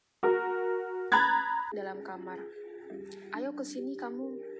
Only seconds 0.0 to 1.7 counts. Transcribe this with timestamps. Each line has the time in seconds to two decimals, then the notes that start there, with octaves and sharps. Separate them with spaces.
0.23 F#4 A#4
1.12 A#5 B5 F#6 G#6 A6